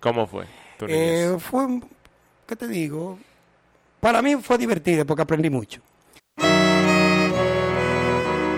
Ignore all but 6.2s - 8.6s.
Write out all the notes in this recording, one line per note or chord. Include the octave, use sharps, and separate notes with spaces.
F#2 D#3 F#3 E5
D#5
E2 B2 F#3 C#5
B4
D#2 D#3 F#3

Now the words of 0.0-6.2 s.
¿Cómo fue tu niñez? Eh, fue, ¿qué te digo? Para mí fue divertido porque aprendí mucho.